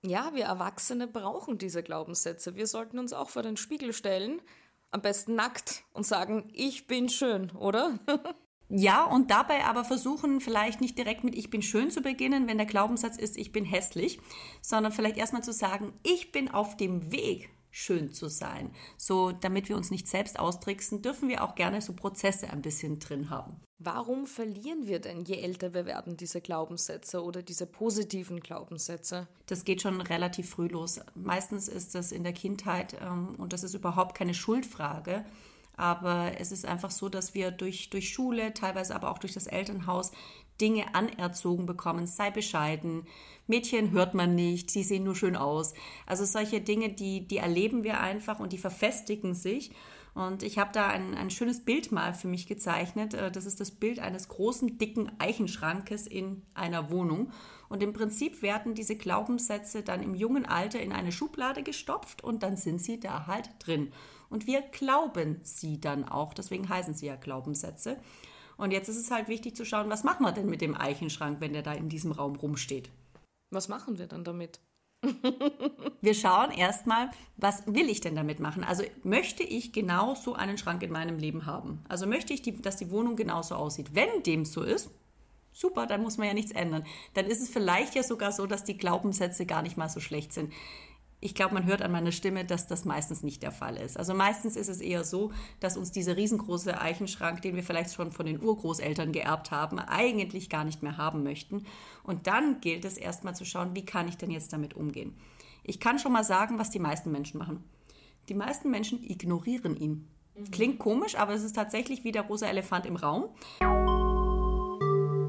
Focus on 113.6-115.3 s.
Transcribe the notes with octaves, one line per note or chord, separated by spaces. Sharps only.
A1 G#3 F#4
C6
D3 G4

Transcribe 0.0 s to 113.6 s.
Ja, wir Erwachsene brauchen diese Glaubenssätze. Wir sollten uns auch vor den Spiegel stellen, am besten nackt und sagen, ich bin schön, oder? Ja, und dabei aber versuchen, vielleicht nicht direkt mit Ich bin schön zu beginnen, wenn der Glaubenssatz ist, ich bin hässlich, sondern vielleicht erstmal zu sagen, ich bin auf dem Weg, schön zu sein. So, damit wir uns nicht selbst austricksen, dürfen wir auch gerne so Prozesse ein bisschen drin haben. Warum verlieren wir denn, je älter wir werden, diese Glaubenssätze oder diese positiven Glaubenssätze? Das geht schon relativ früh los. Meistens ist das in der Kindheit ähm, und das ist überhaupt keine Schuldfrage aber es ist einfach so, dass wir durch, durch Schule, teilweise aber auch durch das Elternhaus Dinge anerzogen bekommen. Sei bescheiden. Mädchen hört man nicht. Sie sehen nur schön aus. Also solche Dinge, die, die erleben wir einfach und die verfestigen sich. Und ich habe da ein, ein schönes Bild mal für mich gezeichnet. Äh, das ist das Bild eines großen, dicken Eichenschrankes in einer Wohnung. Und im Prinzip werden diese Glaubenssätze dann im jungen Alter in eine Schublade gestopft und dann sind sie da halt drin. Und wir glauben sie dann auch. Deswegen heißen sie ja Glaubenssätze. Und jetzt ist es halt wichtig zu schauen, was machen wir denn mit dem Eichenschrank, wenn der da in diesem Raum rumsteht. Was machen wir dann damit? Wir schauen erstmal, was will ich denn damit machen? Also möchte ich genau so einen Schrank in meinem Leben haben? Also möchte ich, die, dass die Wohnung genauso aussieht? Wenn dem so ist, super, dann muss man ja nichts ändern. Dann ist es vielleicht ja sogar so, dass die Glaubenssätze gar nicht mal so schlecht sind ich glaube, man hört an meiner Stimme, dass das meistens nicht der Fall ist. Also meistens ist es eher so, dass uns dieser riesengroße Eichenschrank, den wir vielleicht schon von den Urgroßeltern geerbt haben, eigentlich gar nicht mehr haben möchten. Und dann gilt es erstmal zu schauen, wie kann ich denn jetzt damit umgehen. Ich kann schon mal sagen, was die meisten Menschen machen. Die meisten Menschen ignorieren ihn. Mhm. Klingt komisch, aber es ist tatsächlich wie der rosa Elefant im Raum.